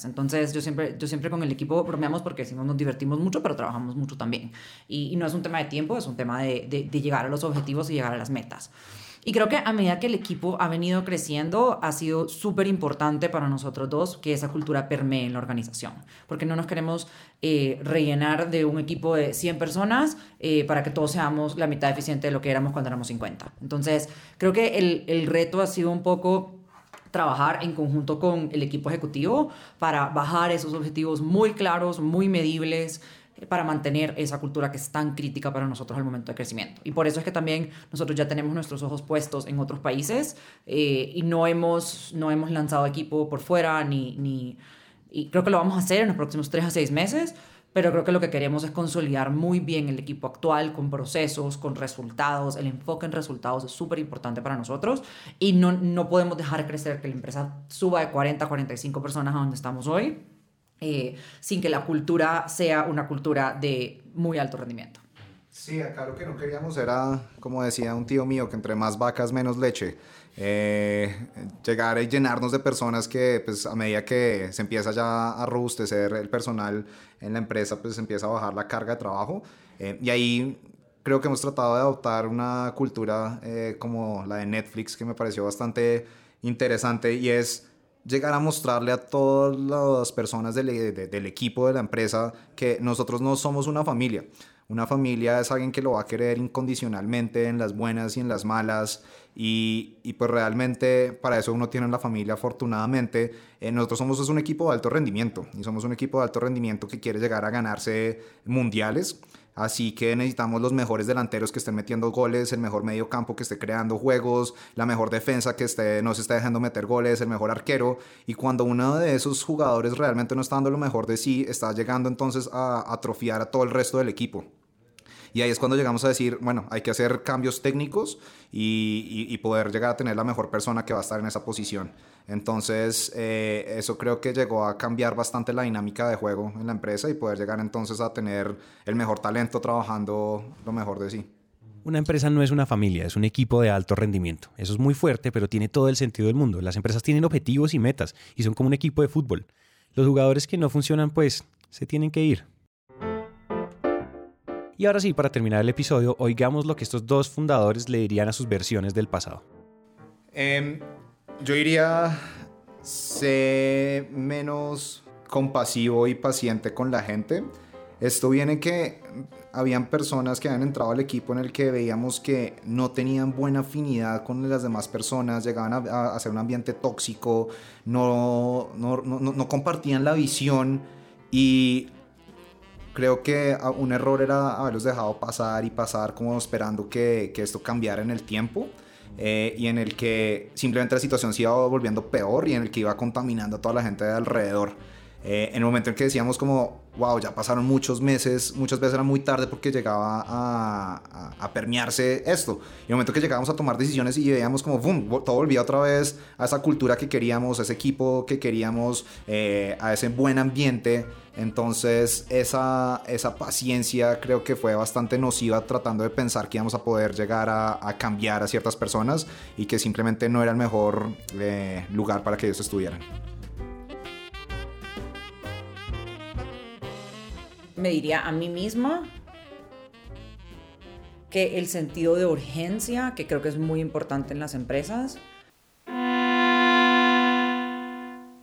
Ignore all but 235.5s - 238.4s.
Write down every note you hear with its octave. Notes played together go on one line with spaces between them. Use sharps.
B3 F4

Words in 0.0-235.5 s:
Entonces yo siempre, yo siempre con el equipo bromeamos porque no nos divertimos mucho, pero trabajamos mucho también. Y, y, no es un tema de tiempo, es un tema de, de llegar a los objetivos y llegar a las metas. Y creo que a medida que el equipo ha venido creciendo, ha sido súper importante para nosotros dos que esa cultura permee en la organización, porque no nos queremos eh, rellenar de un equipo de 100 personas eh, para que todos seamos la mitad eficiente de lo que éramos cuando éramos 50. Entonces, creo que el, el reto ha sido un poco trabajar en conjunto con el equipo ejecutivo para bajar esos objetivos muy claros, muy medibles, para mantener esa cultura que es tan crítica para nosotros al momento de crecimiento. Y por eso es que también nosotros ya tenemos nuestros ojos puestos en otros países eh, y no hemos, no hemos lanzado equipo por fuera, ni, ni, y creo que lo vamos a hacer en los próximos tres a seis meses, pero creo que lo que queremos es consolidar muy bien el equipo actual con procesos, con resultados. El enfoque en resultados es súper importante para nosotros y no, no podemos dejar crecer que la empresa suba de 40 a 45 personas a donde estamos hoy eh, sin que la cultura sea una cultura de muy alto rendimiento. Sí, acá lo que no queríamos era, como decía un tío mío, que entre más vacas menos leche. Eh, llegar y llenarnos de personas que pues a medida que se empieza ya a robustecer el personal en la empresa pues empieza a bajar la carga de trabajo eh, y ahí creo que hemos tratado de adoptar una cultura como la de Netflix que me pareció bastante interesante y es llegar a mostrarle a todas las personas del, del, equipo de la empresa que nosotros no somos una familia. Una familia es alguien que lo va a querer incondicionalmente en las buenas y en las malas. Y, y pues realmente para eso uno tiene la familia afortunadamente. Eh, nosotros somos un equipo de alto rendimiento y somos un equipo de alto rendimiento que quiere llegar a ganarse mundiales. Así que necesitamos los mejores delanteros que estén metiendo goles, el mejor medio campo que esté creando juegos, la mejor defensa que esté, no se esté dejando meter goles, el mejor arquero. Y cuando uno de esos jugadores realmente no está dando lo mejor de sí, está llegando entonces a atrofiar a todo el resto del equipo. Y ahí es cuando llegamos a decir, bueno, hay que hacer cambios técnicos y, poder llegar a tener la mejor persona que va a estar en esa posición. Entonces, eh, eso creo que llegó a cambiar bastante la dinámica de juego en la empresa y poder llegar entonces a tener el mejor talento trabajando lo mejor de sí. Una empresa no es una familia, es un equipo de alto rendimiento. Eso es muy fuerte, pero tiene todo el sentido del mundo. Las empresas tienen objetivos y metas y son como un equipo de fútbol. Los jugadores que no funcionan, pues, se tienen que ir. Y ahora sí, para terminar el episodio, oigamos lo que estos dos fundadores le dirían a sus versiones del pasado. Em, yo diría, sé menos compasivo y paciente con la gente. Esto viene que habían personas que habían entrado al equipo en el que veíamos que no tenían buena afinidad con las demás personas, llegaban a, a ser un ambiente tóxico, no, no, no compartían la visión y creo que ah, un error era haberlos dejado pasar y pasar como esperando que, que esto cambiara en el tiempo. Eh, y en el que simplemente la situación se iba volviendo peor y en el que iba contaminando a toda la gente de alrededor. Eh, en el momento en que decíamos como, wow, ya pasaron muchos meses, muchas veces era muy tarde porque llegaba a, a, permearse esto. Y el momento que llegábamos a tomar decisiones y veíamos como, boom, todo volvía otra vez a esa cultura que queríamos, a ese equipo que queríamos, eh, a ese buen ambiente. Entonces esa, esa paciencia creo que fue bastante nociva tratando de pensar que íbamos a poder llegar a, a cambiar a ciertas personas y que simplemente no era el mejor eh, lugar para que ellos estuvieran. Me diría a mí misma que el sentido de urgencia, que creo que es muy importante en las empresas,